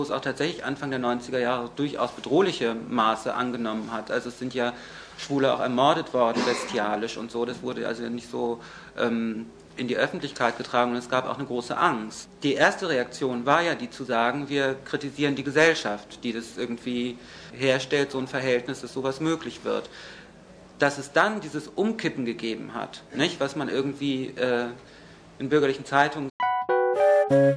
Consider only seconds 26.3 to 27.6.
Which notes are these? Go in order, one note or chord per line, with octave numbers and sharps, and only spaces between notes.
F#5 B5
F#4 B4 G5
G#4 D5 G5
C#3 C#5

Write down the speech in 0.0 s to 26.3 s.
es auch tatsächlich Anfang der 90er Jahre durchaus bedrohliche Maße angenommen hat. Also es sind ja Schwule auch ermordet worden, bestialisch und so. Das wurde also nicht so ähm, in die Öffentlichkeit getragen und es gab auch eine große Angst. Die erste Reaktion war ja die zu sagen, wir kritisieren die Gesellschaft, die das irgendwie herstellt, so ein Verhältnis, dass sowas möglich wird. Dass es dann dieses Umkippen gegeben hat, nicht, was man irgendwie äh, in bürgerlichen Zeitungen